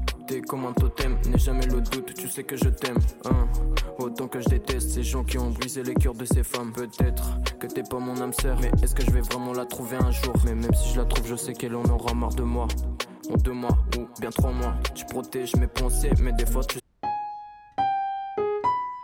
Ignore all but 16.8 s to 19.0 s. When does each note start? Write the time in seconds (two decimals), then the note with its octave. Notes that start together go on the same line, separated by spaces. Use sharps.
17.03 G#5
17.78 G5
18.38 G#4
18.64 B5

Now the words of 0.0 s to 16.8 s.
T'es comme un totem, n'aie jamais le doute, tu sais que je t'aime. hein. Autant que je déteste ces gens qui ont brisé les cœurs de ces femmes. Peut-être que t'es pas mon âme sœur, mais est-ce que je vais vraiment la trouver un jour? Mais même si je la trouve, je sais qu'elle en aura marre de moi. En deux mois ou bien trois mois, tu protèges mes pensées, mais des fois tu